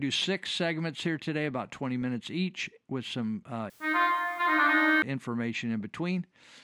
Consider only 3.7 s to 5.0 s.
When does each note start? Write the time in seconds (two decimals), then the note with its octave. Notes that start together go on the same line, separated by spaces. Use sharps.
3.82 D#4
3.94 F4
4.39 F4
4.48 D#4
4.58 D4
4.68 D#4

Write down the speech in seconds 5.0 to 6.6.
information in between.